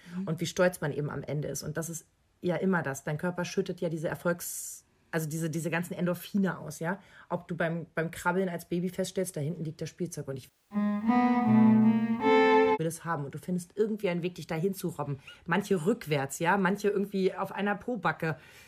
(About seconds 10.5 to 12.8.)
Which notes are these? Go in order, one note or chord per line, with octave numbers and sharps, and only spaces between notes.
G#3
A#3 B3
B2 A3
A#3
C4 A4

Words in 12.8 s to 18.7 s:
will es haben. Und du findest irgendwie einen Weg, dich dahin zu robben. Manche rückwärts, ja. Manche irgendwie auf einer Pobacke.